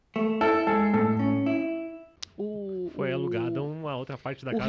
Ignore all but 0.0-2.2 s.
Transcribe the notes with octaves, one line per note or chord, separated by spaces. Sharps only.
A3
E4 A4
G#3 A4
A2 A4
C#4
E4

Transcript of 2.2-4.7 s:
o, Foi o- alugada uma outra parte da o, casa.